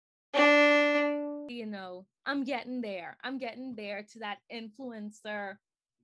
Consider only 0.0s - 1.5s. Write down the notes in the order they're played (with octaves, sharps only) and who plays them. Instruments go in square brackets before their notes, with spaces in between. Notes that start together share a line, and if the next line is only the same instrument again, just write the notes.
[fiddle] D4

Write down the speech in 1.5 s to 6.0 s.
you know, I'm getting there. I'm getting there to that influencer